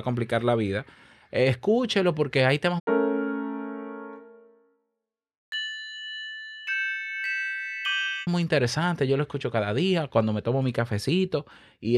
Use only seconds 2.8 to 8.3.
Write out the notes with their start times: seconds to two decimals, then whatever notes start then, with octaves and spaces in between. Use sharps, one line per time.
2.87 A3 C#4 A#4
5.52 A6 F#7
6.67 G6 C#7 E7
7.24 B6 E7
7.85 D6 G6 D#7 F#7 G7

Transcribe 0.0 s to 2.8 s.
complicar la vida escúchelo porque hay temas